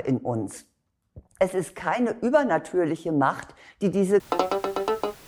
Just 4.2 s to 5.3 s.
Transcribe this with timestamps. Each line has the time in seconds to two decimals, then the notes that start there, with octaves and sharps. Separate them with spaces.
4.32 F3
4.39 F#3
4.51 G3
4.64 G3
4.76 G3
4.88 A3
5.03 G#3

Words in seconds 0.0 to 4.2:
in uns. Es ist keine übernatürliche Macht, die diese